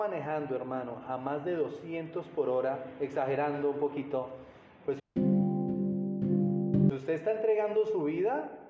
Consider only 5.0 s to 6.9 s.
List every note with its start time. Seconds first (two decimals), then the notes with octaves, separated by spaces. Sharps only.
5.16 D3 G3 C4 F4
5.68 D3 G3 C4 F4
6.22 D3 G3 C4 F4
6.74 D3 G3